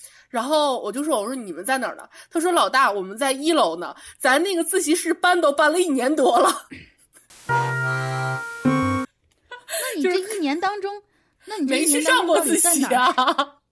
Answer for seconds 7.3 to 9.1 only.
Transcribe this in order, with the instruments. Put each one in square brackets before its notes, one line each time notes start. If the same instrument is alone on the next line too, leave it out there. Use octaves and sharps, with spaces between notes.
[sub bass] C3 [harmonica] F3 B3 D4 [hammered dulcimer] A#4
[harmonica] C4 E4 G4
[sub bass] D3 [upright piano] C4 [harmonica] C#6
[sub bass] G2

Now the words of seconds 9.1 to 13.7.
那你这一年当中，那你这一年当中上过自到底在习哪？